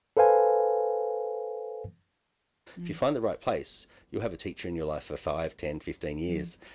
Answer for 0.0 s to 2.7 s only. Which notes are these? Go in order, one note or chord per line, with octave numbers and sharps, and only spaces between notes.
A4 B4 C5 F5 G#5